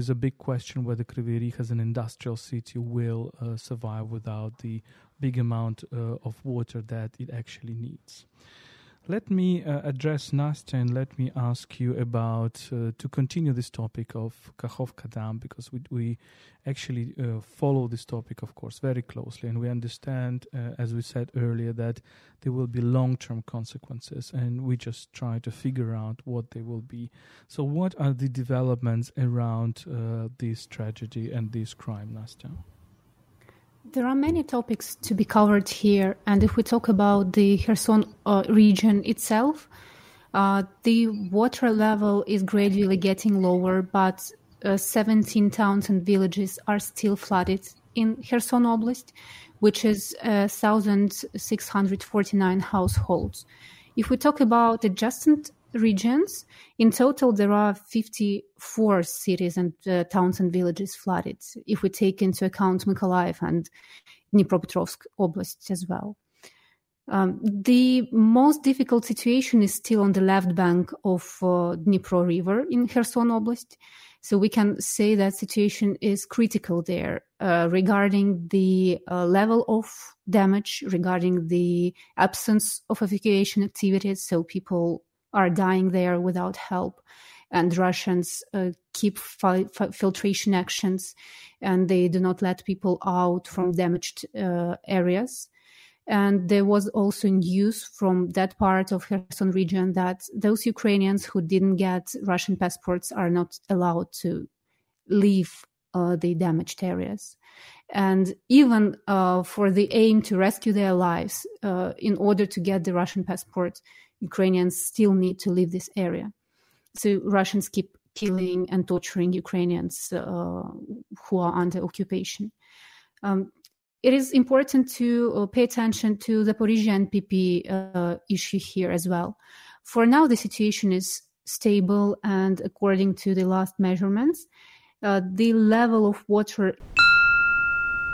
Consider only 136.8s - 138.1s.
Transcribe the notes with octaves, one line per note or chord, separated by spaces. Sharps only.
F6 E7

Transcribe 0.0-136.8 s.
is a big question whether Kryvyi as an industrial city will uh, survive without the big amount uh, of water that it actually needs. Let me uh, address Nastya and let me ask you about uh, to continue this topic of Kakhovka Dam because we, we actually uh, follow this topic, of course, very closely, and we understand, uh, as we said earlier, that there will be long-term consequences, and we just try to figure out what they will be. So, what are the developments around uh, this tragedy and this crime, Nastya? There are many topics to be covered here, and if we talk about the Kherson uh, region itself, uh, the water level is gradually getting lower, but uh, 17 towns and villages are still flooded in Kherson Oblast, which is 1,649 uh, households. If we talk about the adjacent regions. In total, there are 54 cities and uh, towns and villages flooded, if we take into account Mykolaiv and Dnipropetrovsk Oblast as well. Um, the most difficult situation is still on the left bank of uh, Dnipro River in Kherson Oblast. So we can say that situation is critical there uh, regarding the uh, level of damage, regarding the absence of evacuation activities. So people are dying there without help. And Russians uh, keep fi- fi- filtration actions and they do not let people out from damaged uh, areas. And there was also news from that part of Kherson region that those Ukrainians who didn't get Russian passports are not allowed to leave uh, the damaged areas. And even uh, for the aim to rescue their lives, uh, in order to get the Russian passport, Ukrainians still need to leave this area. So Russians keep killing and torturing Ukrainians uh, who are under occupation. Um, it is important to uh, pay attention to the Zaporizhia NPP uh, issue here as well. For now, the situation is stable, and according to the last measurements, uh, the level of water